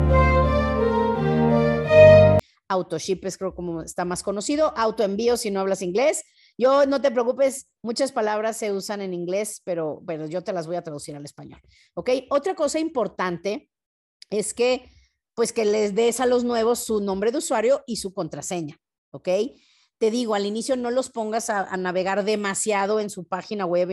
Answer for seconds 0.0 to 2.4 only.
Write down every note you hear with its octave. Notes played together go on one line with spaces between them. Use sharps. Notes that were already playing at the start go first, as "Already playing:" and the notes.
Already playing: D2 D3 F3 C4
C5
A2 A3 C4 D5
A#4
D#2 D#3 A#3 G4
D5
G1 G2 D3 G3 A#3 D#5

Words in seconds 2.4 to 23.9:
Autoship es creo como está más conocido, autoenvío si no hablas inglés. Yo no te preocupes, muchas palabras se usan en inglés, pero bueno, yo te las voy a traducir al español, ¿ok? Otra cosa importante es que pues que les des a los nuevos su nombre de usuario y su contraseña, ¿ok? Te digo, al inicio no los pongas a, a navegar demasiado en su página web,